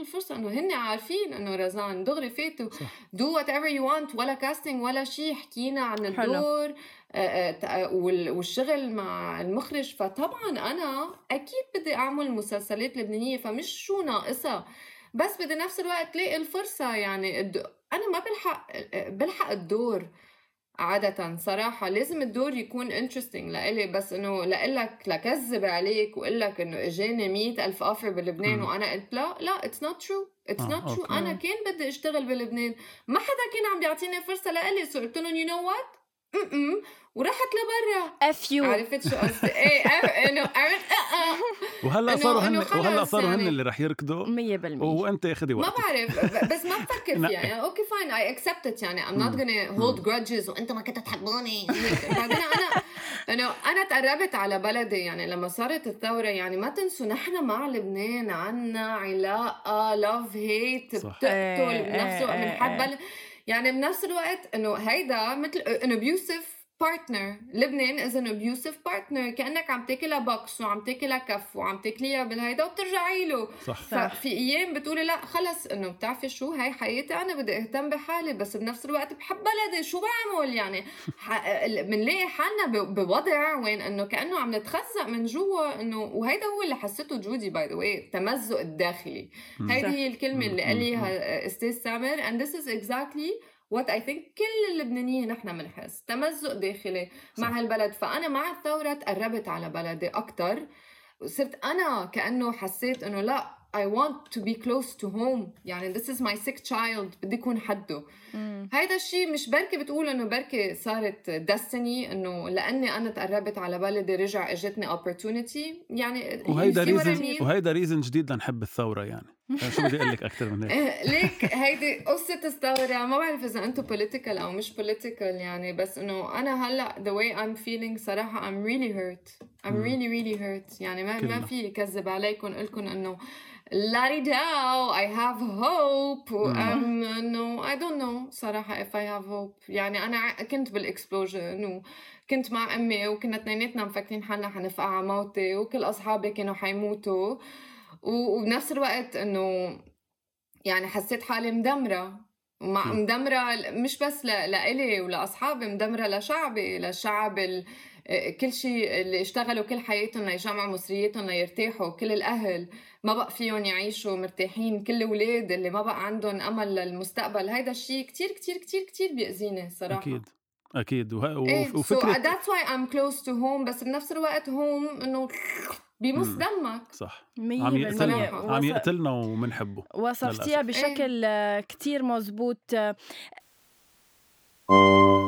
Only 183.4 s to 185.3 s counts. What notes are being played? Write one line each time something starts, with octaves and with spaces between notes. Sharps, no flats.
G2 C6